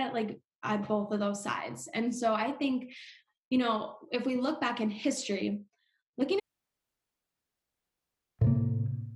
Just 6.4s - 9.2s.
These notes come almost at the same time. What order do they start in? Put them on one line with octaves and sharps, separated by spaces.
A2 C3 A#3